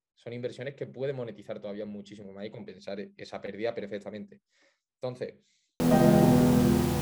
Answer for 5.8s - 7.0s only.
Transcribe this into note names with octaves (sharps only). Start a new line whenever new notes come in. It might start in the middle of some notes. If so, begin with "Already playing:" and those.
Already playing: E1 E2
C#2 D#5 G5
B2
C#2